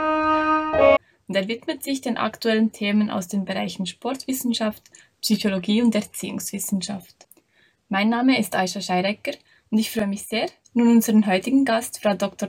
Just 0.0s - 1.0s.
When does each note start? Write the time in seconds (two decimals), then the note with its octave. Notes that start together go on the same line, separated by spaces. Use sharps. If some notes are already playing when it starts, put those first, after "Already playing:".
Already playing: D#4
0.73 D#5
0.78 C#4 C#5